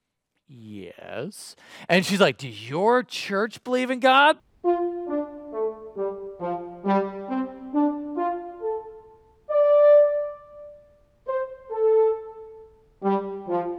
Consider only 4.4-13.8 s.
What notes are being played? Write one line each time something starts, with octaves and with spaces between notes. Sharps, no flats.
F4
D4
A3
G3
F3
G3
C4
D4
F4
A4
D5
C5
A4
G3
F3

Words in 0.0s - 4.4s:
Yes. And she's like, Does your church believe in God?